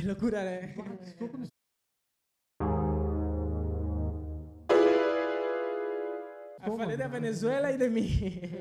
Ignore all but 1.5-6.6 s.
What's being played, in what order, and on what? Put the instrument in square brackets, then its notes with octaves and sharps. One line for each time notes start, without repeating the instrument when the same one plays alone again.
[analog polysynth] D#2 G#2
[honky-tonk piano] E4 F4 G#4 B4 D5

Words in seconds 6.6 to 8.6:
Eu falei da Venezuela e de mim.